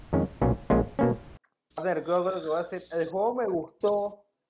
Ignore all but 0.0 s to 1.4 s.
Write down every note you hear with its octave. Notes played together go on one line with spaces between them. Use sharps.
F2 D#3 G#3 C#4
B1 A#2 F#3 C#4 F4
A#1 A#2 G#3 C#4 F4
B2 A#3 C#4